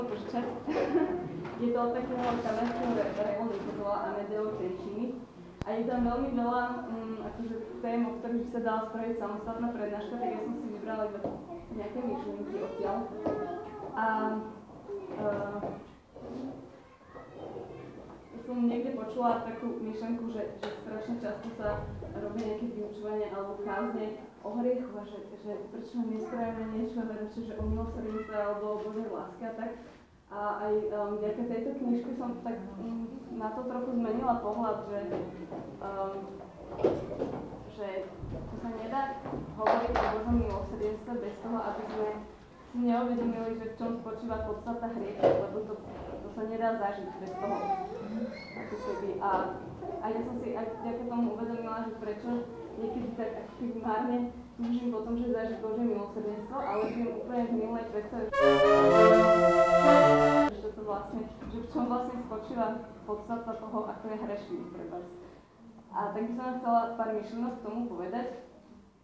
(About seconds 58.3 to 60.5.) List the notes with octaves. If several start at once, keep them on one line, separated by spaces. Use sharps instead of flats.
C#5
C#3 D5
C#3
D#5
F3
D#5
E5
A3
F3 E5
F3
F3
F3
D4
D3
D4